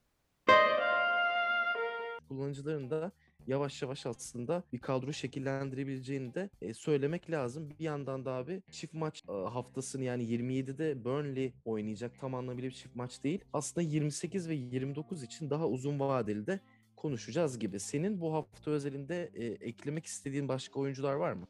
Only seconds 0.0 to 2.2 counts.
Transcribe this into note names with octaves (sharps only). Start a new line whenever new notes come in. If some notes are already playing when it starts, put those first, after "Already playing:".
C5 D5 D#5
F5
A#4